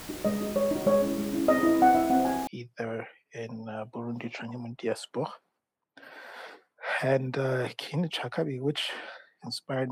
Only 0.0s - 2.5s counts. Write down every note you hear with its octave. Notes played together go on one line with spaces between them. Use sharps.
D#4 F#4
G#3 D#5
D#4 F#4
G#3 C#5
D#4 F#4
G#3 C#5
C#4 E4
G#3
C#4 E4
C4 D#5
E4
C4 F#5
E4 E5
C4 F#5
F#4 G#5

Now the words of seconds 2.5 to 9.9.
either in uh, Burundi mu diaspora. And uh, kabiri which inspired